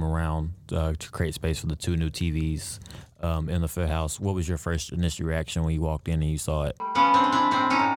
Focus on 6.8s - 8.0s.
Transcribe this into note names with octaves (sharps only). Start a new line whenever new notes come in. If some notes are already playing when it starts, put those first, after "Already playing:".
Already playing: G3 A3
F3 B3 C#4
C4 D4
G#3
D4 E4
A2 C4 D4
C#4 D#4
A2